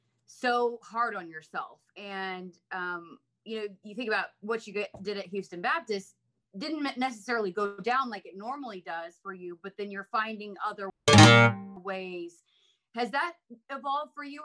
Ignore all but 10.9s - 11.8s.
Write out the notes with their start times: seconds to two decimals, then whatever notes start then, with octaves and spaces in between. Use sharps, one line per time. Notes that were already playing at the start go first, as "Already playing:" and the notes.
11.08 D3
11.13 G#2
11.18 D#3
11.23 A#2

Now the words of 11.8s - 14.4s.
ways. Has that evolved for you?